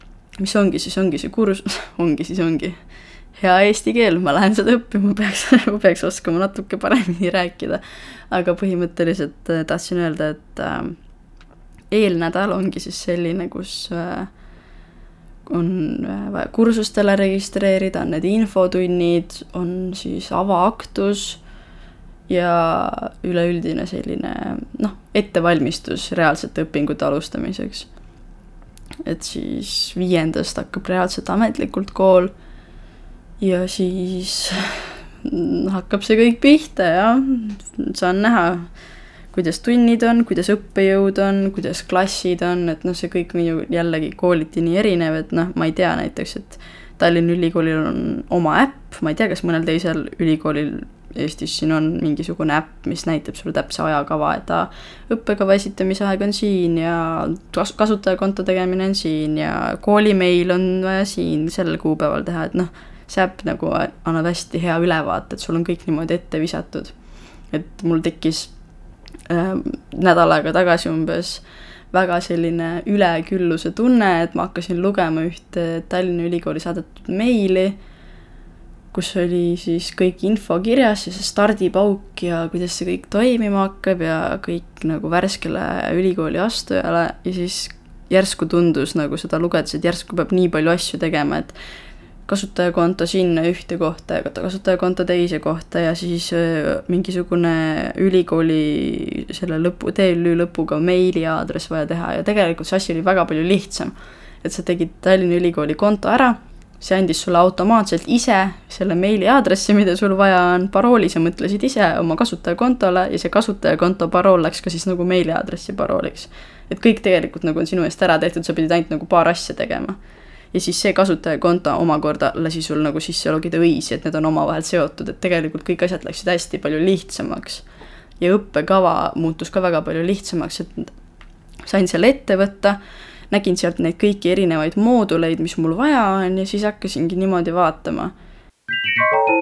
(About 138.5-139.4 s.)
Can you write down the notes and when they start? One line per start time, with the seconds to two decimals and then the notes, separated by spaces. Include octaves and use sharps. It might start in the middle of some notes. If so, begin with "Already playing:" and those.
138.68 G6 B6 F7
138.84 A#6 C#7 D7 E7 F#7
138.96 D#5 C6 C#6 G6 B6 C#7
139.12 A4 C#5 G5 A#5
139.27 E4 C5 A5 D#7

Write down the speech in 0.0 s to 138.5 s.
mis ongi siis, ongi see kursus ongi siis, ongi hea eesti keel, ma lähen seda õppima, peaks ma peaks oskama natuke paremini rääkida. aga põhimõtteliselt äh, tahtsin öelda, et äh, eelnädal ongi siis selline, kus äh, on äh, vaja kursustele registreerida, on need infotunnid, on siis avaaktus ja üleüldine selline noh, ettevalmistus reaalsete õpingute alustamiseks. et siis viiendast hakkab reaalselt ametlikult kool ja siis hakkab see kõik pihta ja saan näha, kuidas tunnid on, kuidas õppejõud on, kuidas klassid on, et noh, see kõik minu jällegi kooliti nii erinev, et noh, ma ei tea näiteks, et Tallinna Ülikoolil on oma äpp, ma ei tea, kas mõnel teisel ülikoolil Eestis siin on mingisugune äpp, mis näitab sulle täpse ajakava, et aa, õppekava esitamise aeg on siin ja kas-, kasutajakonto tegemine on siin ja koolimeil on vaja siin sel kuupäeval teha, et noh see äpp nagu annab hästi hea ülevaate, et sul on kõik niimoodi ette visatud. et mul tekkis äh, nädal aega tagasi umbes väga selline ülekülluse tunne, et ma hakkasin lugema ühte Tallinna Ülikooli saadetud meili, kus oli siis kõik info kirjas ja see stardipauk ja kuidas see kõik toimima hakkab ja kõik nagu värskele ülikooli astujale ja siis järsku tundus nagu seda lugedes, et järsku peab nii palju asju tegema, et kasutajakonto sinna ühte kohta ja kasutajakonto teise kohta ja siis mingisugune ülikooli selle lõpu, TLÜ lõpuga meiliaadress vaja teha ja tegelikult see asi oli väga palju lihtsam. et sa tegid Tallinna Ülikooli konto ära, see andis sulle automaatselt ise selle meiliaadressi, mida sul vaja on, parooli sa mõtlesid ise oma kasutajakontole ja see kasutajakonto parool läks ka siis nagu meiliaadressi parooliks. et kõik tegelikult nagu on sinu eest ära tehtud, sa pidid ainult nagu paar asja tegema ja siis see kasutajakonto omakorda lasi sul nagu sisse logida õisi, et need on omavahel seotud, et tegelikult kõik asjad läksid hästi palju lihtsamaks. ja õppekava muutus ka väga palju lihtsamaks, et sain selle ette võtta, nägin sealt neid kõiki erinevaid mooduleid, mis mul vaja on ja siis hakkasingi niimoodi vaatama.